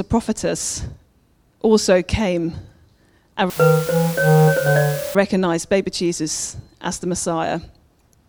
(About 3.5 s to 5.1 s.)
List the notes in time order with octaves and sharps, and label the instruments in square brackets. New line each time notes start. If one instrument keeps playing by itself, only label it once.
[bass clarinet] D#3 [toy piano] B4
[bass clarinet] E3 [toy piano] C5
[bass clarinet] D#3 [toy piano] C#5
[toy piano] C#5
C5
[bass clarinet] D3 [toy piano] C#5
[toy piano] D5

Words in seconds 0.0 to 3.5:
prophetess, also came and